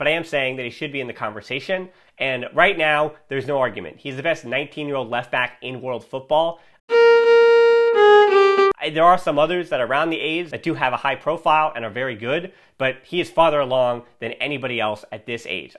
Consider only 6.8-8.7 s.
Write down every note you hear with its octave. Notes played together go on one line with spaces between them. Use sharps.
A#4
A#4
G#4
G4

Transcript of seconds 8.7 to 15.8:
There are some others that are around the age that do have a high profile and are very good, but he is farther along than anybody else at this age.